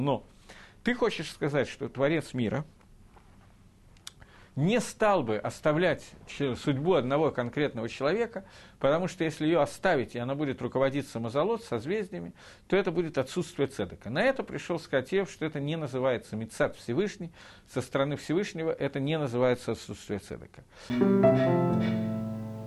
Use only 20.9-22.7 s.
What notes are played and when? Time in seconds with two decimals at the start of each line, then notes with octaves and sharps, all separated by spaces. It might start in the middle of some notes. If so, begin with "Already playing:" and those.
Already playing: B2
21.01 G3
21.23 C3 E5
21.47 F3
21.69 A2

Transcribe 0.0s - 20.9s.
но ты хочешь сказать, что Творец мира– не стал бы оставлять судьбу одного конкретного человека, потому что если ее оставить, и она будет руководиться мазолот, созвездиями, то это будет отсутствие цедека. На это пришел Скотев, что это не называется Мецат Всевышний, со стороны Всевышнего это не называется отсутствие цедека.